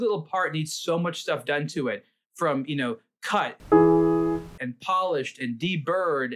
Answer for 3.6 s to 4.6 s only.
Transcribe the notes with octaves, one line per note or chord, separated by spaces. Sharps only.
E3 G#4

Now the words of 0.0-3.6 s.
little part needs so much stuff done to it from, you know, cut